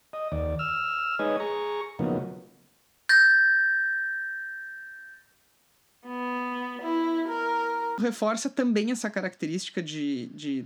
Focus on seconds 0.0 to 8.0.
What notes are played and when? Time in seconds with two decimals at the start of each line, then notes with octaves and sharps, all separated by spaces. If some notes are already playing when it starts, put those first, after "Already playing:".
0.13 D#5
0.32 D#2 D5
0.59 E6 F6
1.19 G#3 D#4 B4 C#5 D#5 G#5
1.40 G#4 A#5 C#6
1.99 C#3 F3 F#3 A#3 B3 D#4
3.09 G6 A6 A#6
6.07 B3
6.82 E4
7.28 A#4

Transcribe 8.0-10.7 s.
reforça também essa característica de, de.